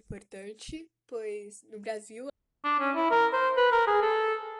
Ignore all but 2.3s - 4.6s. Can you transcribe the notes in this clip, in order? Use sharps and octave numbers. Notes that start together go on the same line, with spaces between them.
D4
C#4
E4
A#4
C5
B4
A#4
G#4
A4